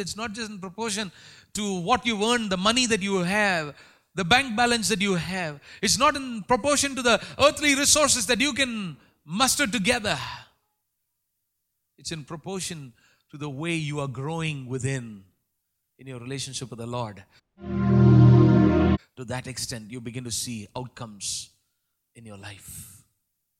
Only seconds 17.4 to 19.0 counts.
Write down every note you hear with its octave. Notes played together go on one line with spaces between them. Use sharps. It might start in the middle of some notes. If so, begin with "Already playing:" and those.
E2 B2 G3 F4
D#4
F4
F#4